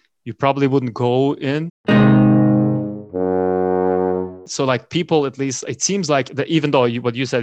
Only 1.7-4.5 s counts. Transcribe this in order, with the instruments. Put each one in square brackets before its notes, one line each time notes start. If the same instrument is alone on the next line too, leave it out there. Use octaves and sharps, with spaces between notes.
[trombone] G#2 [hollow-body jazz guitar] C3 D#3 G#3 D#4
[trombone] F#2